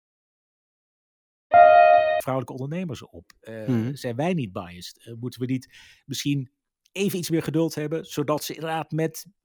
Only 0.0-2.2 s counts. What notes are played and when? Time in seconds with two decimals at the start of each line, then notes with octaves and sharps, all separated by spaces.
1.54 D#5 F5